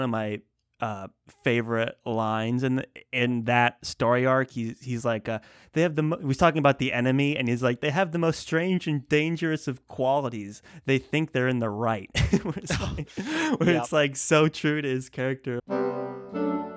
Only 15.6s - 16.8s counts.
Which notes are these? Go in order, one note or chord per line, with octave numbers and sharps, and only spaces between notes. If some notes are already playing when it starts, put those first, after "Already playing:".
C3 G3 B3
F#2 F#3 A3 D4 A4